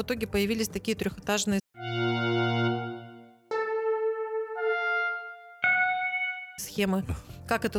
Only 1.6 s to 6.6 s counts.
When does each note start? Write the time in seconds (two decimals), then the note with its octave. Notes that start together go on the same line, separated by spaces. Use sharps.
1.76 A#2 F5 F#5
3.51 A4
4.58 F5
5.64 F#5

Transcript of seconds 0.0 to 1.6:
в итоге появились такие трехэтажные